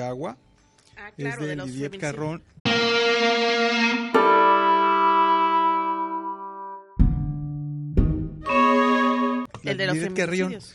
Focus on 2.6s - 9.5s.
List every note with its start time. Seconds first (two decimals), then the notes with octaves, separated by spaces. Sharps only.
2.66 A#3
4.14 G3 E4 A4
6.99 D3
7.97 D#3
8.46 B3 G#4 C#5 D#5 C#6